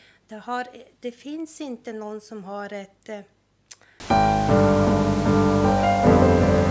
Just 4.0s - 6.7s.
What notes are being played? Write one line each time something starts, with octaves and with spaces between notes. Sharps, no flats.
G#1 G5
G2 D3
G#1
G2 D3
G1 G5
F5
F2 D3 G3 B3
C5
G1 D5